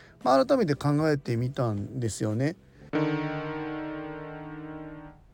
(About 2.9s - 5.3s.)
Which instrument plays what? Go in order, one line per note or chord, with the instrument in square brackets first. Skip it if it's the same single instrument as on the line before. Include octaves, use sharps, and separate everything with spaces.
[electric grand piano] D3 D#3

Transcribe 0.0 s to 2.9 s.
まあ、改めて考えてみたんですよね。